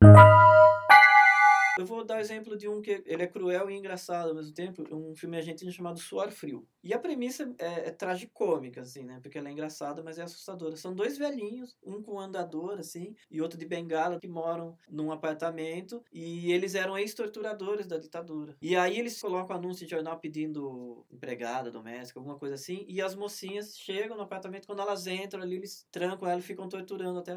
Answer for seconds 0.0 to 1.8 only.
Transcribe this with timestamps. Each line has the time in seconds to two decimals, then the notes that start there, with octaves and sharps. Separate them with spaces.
0.02 G#2 D#5
0.15 D#5 B5 F6
0.90 G5 G#5 D6 F#6 B6 C7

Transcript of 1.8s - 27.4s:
Eu vou dar exemplo de um que ele é cruel e engraçado ao mesmo tempo, um filme argentino chamado Suor Frio. E a premissa é, é tragicômica, assim, né? Porque ela é engraçada, mas é assustadora. São dois velhinhos, um com um andador, assim, e outro de bengala, que moram num apartamento, e eles eram ex-torturadores da ditadura. E aí eles colocam anúncio de jornal pedindo empregada doméstica, alguma coisa assim, e as mocinhas chegam no apartamento, quando elas entram ali, eles trancam ela e ficam torturando até